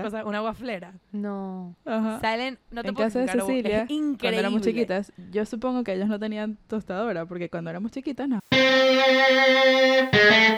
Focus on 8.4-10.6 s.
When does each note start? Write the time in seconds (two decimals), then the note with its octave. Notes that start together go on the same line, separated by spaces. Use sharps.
8.52 C4
10.13 G#3
10.31 A3